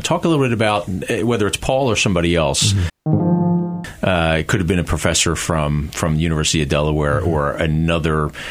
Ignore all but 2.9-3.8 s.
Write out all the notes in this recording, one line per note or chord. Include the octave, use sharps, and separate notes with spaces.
D#3
G#2
F3